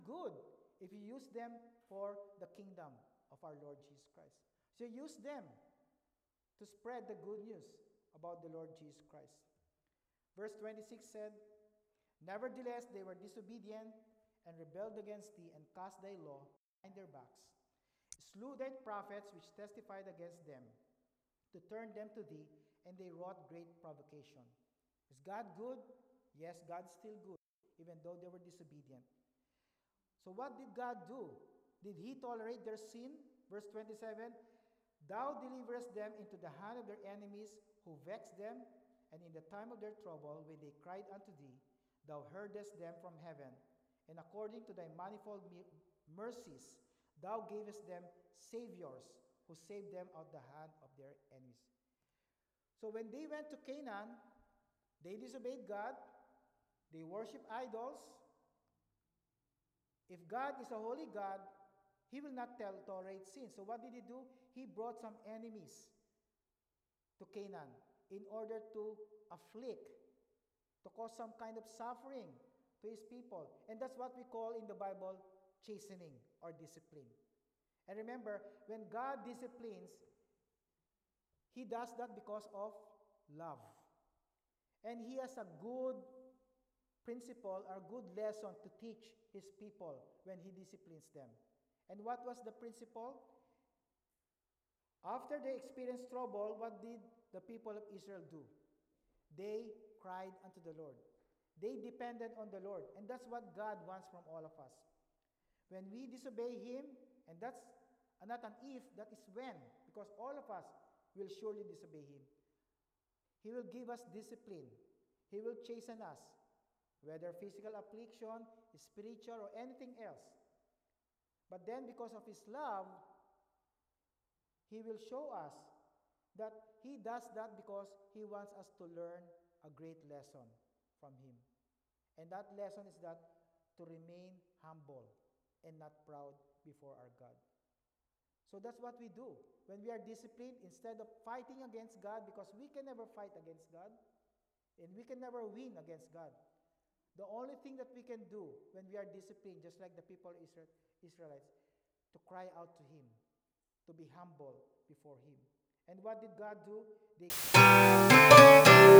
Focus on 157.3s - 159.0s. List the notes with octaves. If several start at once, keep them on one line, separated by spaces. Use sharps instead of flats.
A#2 G3 B3
D3 F3 A3 C4
D4
C#4
C3 E3 G3 D4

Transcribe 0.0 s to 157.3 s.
good if you use them for the kingdom of our Lord Jesus Christ. So use them to spread the good news about the Lord Jesus Christ. Verse 26 said, Nevertheless, they were disobedient and rebelled against thee and cast thy law behind their backs, slew thy prophets which testified against them, to turn them to thee, and they wrought great provocation. Is God good? Yes, God's still good, even though they were disobedient. So, what did God do? Did He tolerate their sin? Verse 27 Thou deliverest them into the hand of their enemies who vexed them, and in the time of their trouble, when they cried unto thee, thou heardest them from heaven, and according to thy manifold mercies, thou gavest them saviors who saved them out of the hand of their enemies. So when they went to Canaan, they disobeyed God, they worship idols. If God is a holy God, he will not tell tolerate sin. So what did he do? He brought some enemies to Canaan in order to afflict, to cause some kind of suffering to his people. And that's what we call in the Bible chastening or discipline. And remember, when God disciplines, he does that because of love. And he has a good principle or good lesson to teach his people when he disciplines them. And what was the principle? After they experienced trouble, what did the people of Israel do? They cried unto the Lord. They depended on the Lord. And that's what God wants from all of us. When we disobey Him, and that's not an if, that is when, because all of us will surely disobey Him. He will give us discipline, He will chasten us, whether physical affliction, spiritual, or anything else. But then, because of His love, He will show us that He does that because He wants us to learn a great lesson from Him. And that lesson is that to remain humble and not proud before our God. So that's what we do. When we are disciplined, instead of fighting against God, because we can never fight against God, and we can never win against God. The only thing that we can do when we are disciplined, just like the people of Israel, Israelites, to cry out to Him, to be humble before Him. And what did God do? They